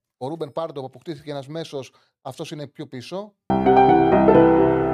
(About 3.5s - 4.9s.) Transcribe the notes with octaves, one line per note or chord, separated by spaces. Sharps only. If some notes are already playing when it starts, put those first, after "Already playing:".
Already playing: C2 C3 G5
C3 F#5
G5
E3 F#5
C2 D#5
A4
E3 B4
C3